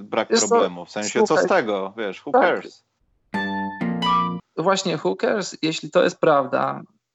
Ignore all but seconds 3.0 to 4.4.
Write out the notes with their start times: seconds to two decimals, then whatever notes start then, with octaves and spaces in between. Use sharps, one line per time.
3.34 G2 A5
3.81 F2 A#2 A#3
4.02 B5 D6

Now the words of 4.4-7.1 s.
Właśnie, who cares? Jeśli to jest prawda,